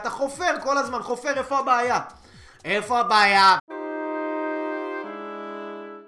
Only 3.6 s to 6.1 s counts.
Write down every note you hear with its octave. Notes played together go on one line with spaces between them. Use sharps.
D#4 F4 G4 C5
G#3 D4 E4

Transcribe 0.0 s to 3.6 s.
אתה חופר כל הזמן, חופר איפה הבעיה. איפה הבעיה?